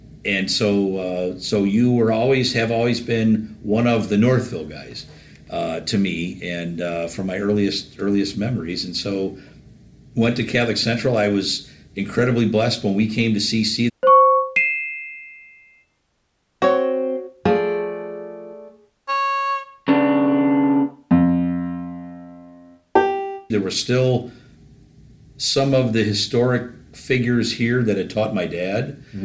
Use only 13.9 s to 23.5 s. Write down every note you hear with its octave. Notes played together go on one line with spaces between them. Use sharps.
C5 C#6
C7 D#7 E7
C4 F#4 C#5
F3 A3 G#4 D5
C#5
C#3 B3 D4
F2
G4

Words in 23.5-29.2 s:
There were still some of the historic figures here that had taught my dad.